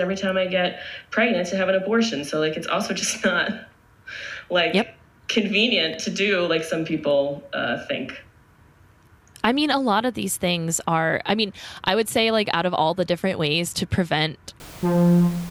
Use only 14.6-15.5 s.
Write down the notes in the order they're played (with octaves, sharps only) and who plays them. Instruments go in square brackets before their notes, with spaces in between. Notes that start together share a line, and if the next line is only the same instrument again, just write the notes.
[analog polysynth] F3